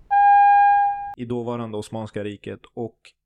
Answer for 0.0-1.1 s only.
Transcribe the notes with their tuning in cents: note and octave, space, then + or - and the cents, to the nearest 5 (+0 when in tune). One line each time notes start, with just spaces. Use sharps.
G#5 -45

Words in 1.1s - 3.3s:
i dåvarande Osmanska riket. Och